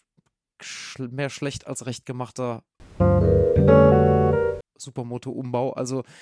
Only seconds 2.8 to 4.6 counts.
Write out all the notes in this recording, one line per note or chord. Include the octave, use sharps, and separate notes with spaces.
D2 G2 F3 F#3
E2 A#4 B4
F2 D3 G3 G4 B4 D5
A3 C#4 C#5
F#4
A#4